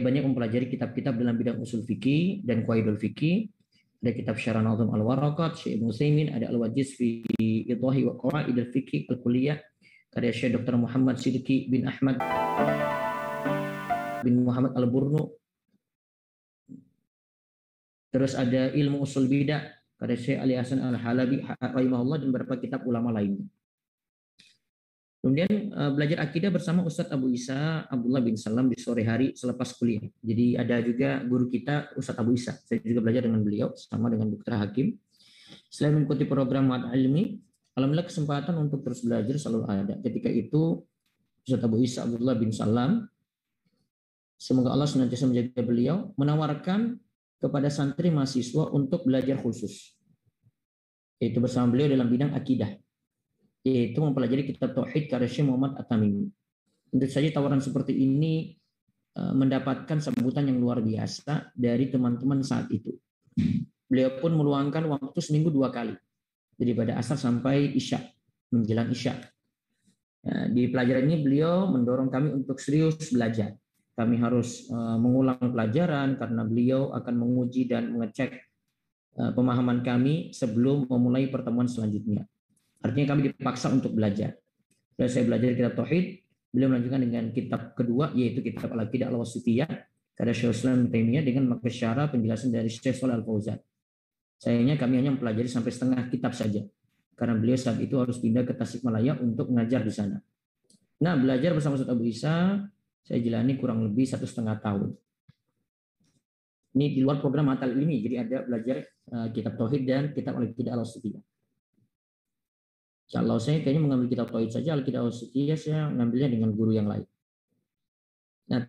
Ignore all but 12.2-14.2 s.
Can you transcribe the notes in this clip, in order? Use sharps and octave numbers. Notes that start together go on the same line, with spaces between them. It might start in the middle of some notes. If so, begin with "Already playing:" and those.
Already playing: E3 B3 D4 G4 A4 E5 G5
B5
A5
D3 A3 D4 F5
E5
D5
A5
B5
A5
D3 G3 D4
F5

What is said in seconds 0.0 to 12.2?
banyak mempelajari kitab-kitab dalam bidang usul fikih dan kuaidul fikih. Ada kitab Syarah Nazam Al-Warakat, Syekh Ibn Utsaimin, ada Al-Wajiz fi Idahi wa Qawaid al-Fikih al-Kulliyah, karya Syekh Dr. Muhammad Sidiki bin Ahmad